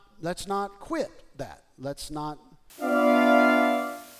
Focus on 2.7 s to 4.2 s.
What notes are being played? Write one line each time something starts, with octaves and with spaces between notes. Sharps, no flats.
B3 D4 F4 D5 E5 F5